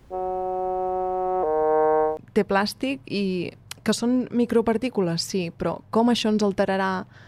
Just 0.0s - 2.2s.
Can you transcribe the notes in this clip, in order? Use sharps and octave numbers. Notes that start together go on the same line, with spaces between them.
F#3
D#3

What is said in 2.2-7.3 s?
té plàstic i que són micropartícules, sí, però com això ens alterarà